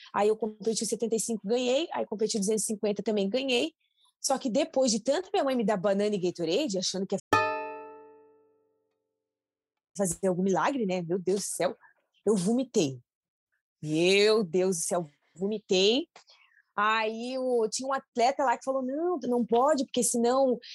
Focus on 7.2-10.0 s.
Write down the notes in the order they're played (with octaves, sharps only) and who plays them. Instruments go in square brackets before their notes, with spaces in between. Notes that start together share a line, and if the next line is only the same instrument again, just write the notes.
[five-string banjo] A4 [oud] D#5